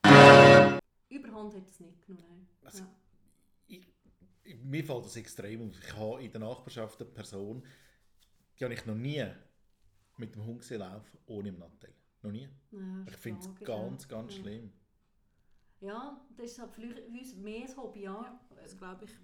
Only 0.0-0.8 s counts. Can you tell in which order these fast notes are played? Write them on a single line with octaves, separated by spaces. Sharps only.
G2 C#3 A#2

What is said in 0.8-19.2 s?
Überhand hat es nicht genommen. nein. Also- ja. ich, mir fällt das extrem auf. Ich habe in der Nachbarschaft eine Person, die habe ich noch nie mit dem Hund gesehen laufen, ohne im Nattel. Noch nie. Ja, Ich finde es ganz, ganz Ja. schlimm. Ja, das ist halt für uns mehr ein Hobby, ja, Das glaube ich.